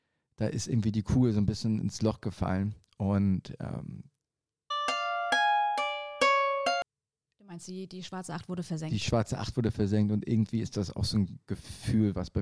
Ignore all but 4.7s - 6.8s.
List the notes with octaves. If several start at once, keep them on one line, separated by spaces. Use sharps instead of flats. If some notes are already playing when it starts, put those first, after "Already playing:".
Already playing: D5
F5
G#5
D5
C#5
F5